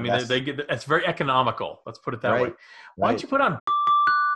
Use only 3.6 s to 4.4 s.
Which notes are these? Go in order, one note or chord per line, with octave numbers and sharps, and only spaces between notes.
D6
D6
F#6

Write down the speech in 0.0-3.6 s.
mean, Yes. they, they get it's very economical. Let's put it that way. Why Right. don't you put on